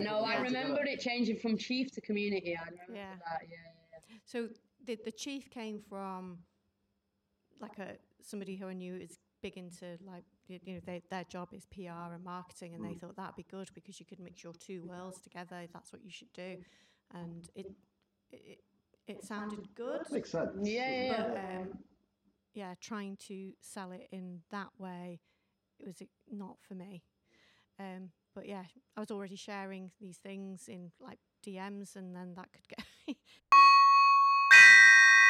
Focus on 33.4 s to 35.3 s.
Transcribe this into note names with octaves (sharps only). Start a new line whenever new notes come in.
C#6
G6 A#6 B6 D#7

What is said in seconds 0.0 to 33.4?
No, I Yeah, remembered it changing from chief to community. I remember Yeah. that. Yeah, yeah, yeah. So the the chief came from like a somebody who I knew is big into like you know they, their job is PR and marketing, and they thought that'd be good because you could mix your two worlds together. That's what you should do, and it it, it sounded good. Makes sense. Yeah, yeah, But it? um, yeah, trying to sell it in that way, it was uh, not for me. Um, but yeah, I was already sharing these things in like DMs, and then that could get,